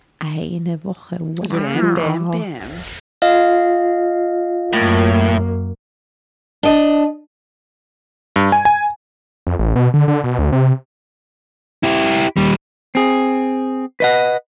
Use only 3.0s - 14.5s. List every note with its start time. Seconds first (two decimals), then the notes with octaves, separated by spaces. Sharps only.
3.22 F4 D#5 F5
4.73 F#2 A2 A#3
6.63 D4 D#5
8.36 G2
8.52 G#5
8.65 G#5
9.47 F2
9.59 A1
9.76 B2
9.94 D3
10.08 D3
10.24 B2
10.39 D2
10.52 C3
11.83 E4 G4
12.37 D#2 G3
12.95 C4 G#4
14.00 B4 D#5 F#5